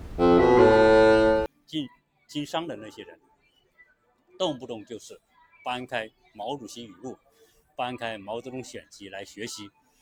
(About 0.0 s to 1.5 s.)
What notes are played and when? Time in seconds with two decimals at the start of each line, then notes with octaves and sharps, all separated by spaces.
0.19 F2
0.39 B2
0.58 A2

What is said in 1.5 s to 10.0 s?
经经商的那些人，动不动就是搬开毛主席语录、搬开毛泽东选集来学习，